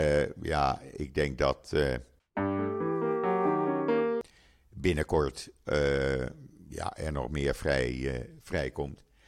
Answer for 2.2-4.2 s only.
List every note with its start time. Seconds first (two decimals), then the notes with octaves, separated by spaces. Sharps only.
2.36 G2 G4
2.59 A3
2.80 E3
3.01 A#3
3.23 F#3
3.45 D#3
3.67 C#4
3.88 A#3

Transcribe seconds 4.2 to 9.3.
binnenkort ja, er nog meer vrij, vrij komt.